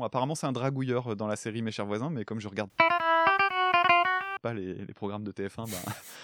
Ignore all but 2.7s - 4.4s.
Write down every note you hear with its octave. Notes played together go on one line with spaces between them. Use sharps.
E4
F4
E4
G4
G4
F#4
F4
F#4
F4
F#4
G4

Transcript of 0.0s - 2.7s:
Apparemment, c'est un dragouilleur euh, dans la série Mes chers voisins, mais comme je regarde